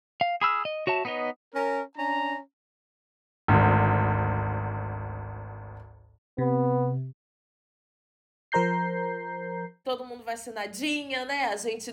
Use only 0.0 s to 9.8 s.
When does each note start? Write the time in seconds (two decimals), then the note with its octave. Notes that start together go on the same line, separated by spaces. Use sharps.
0.21 F5
0.41 G#4 B5 E6 F6
0.65 D#5
0.87 F#4 C#5 E5 A5
1.05 B3 D#4 B4 C#5 D#5
1.55 C#4 A#4
1.97 C#4 D4 A#5
3.48 G#1 D2
6.38 C3 B3
8.52 F3 A#4 C5 A#5 G6 C7